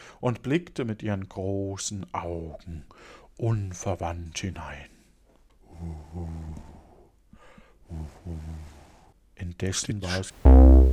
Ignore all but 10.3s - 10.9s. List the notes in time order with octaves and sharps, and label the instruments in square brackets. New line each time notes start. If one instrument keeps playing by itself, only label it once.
[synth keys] C2